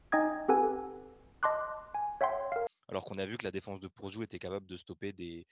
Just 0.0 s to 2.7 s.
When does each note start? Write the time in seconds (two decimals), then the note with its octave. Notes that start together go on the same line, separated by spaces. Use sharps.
0.12 D#4 D#5 G5 G#5 D#6 G#6
0.48 C4 G4 A4 B4 F#5 G#5
1.43 D#5 A5 C6 D6 F#6
1.95 G#5
2.21 C#5 E5 F#5 G5 C6
2.52 A#4 F5